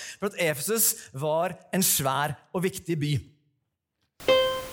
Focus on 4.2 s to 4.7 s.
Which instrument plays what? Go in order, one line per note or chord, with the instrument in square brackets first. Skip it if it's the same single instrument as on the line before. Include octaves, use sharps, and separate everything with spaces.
[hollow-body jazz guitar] C5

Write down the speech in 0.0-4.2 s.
For at Efesus var en svær og viktig by.